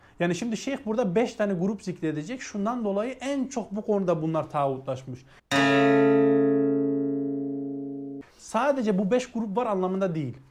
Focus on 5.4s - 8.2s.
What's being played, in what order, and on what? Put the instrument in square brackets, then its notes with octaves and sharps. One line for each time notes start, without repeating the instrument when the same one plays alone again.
[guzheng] C#3 A3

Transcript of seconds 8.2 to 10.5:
Sadece bu beş grup var anlamında değil.